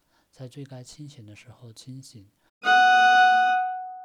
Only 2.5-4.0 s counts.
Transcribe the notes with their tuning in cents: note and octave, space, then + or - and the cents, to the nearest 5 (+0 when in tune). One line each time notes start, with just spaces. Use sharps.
F#5 +0 D#6 +0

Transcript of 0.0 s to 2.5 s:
在最该清醒的时候清醒，